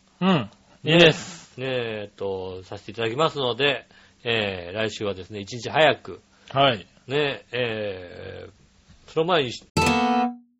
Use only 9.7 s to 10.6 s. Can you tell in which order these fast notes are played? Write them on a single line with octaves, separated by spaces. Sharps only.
A4 B3 A#3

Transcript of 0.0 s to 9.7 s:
うん。いいです。ねえ、えっと、させていただきますので、えー、来週はですね、一日早く、はい。ねえ、ー、その前に、